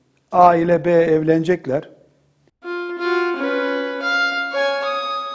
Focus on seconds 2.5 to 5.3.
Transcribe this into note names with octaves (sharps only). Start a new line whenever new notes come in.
F4
F4 F#4
C#4 B4
F5
C#5 G#5
D#6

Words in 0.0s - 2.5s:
A ile B evlenecekler.